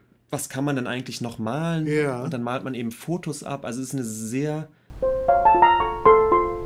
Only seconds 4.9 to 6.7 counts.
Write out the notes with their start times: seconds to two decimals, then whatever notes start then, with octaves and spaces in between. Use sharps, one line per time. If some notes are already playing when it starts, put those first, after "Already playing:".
5.03 C5
5.28 C#5 F5
5.45 A5
5.55 F4
5.62 A#5
5.80 A4 C#6
6.06 A4 C6
6.32 F4 C6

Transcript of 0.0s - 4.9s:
was kann man denn eigentlich noch malen? Ja. Und dann malt man eben Fotos ab. Also es ist eine sehr,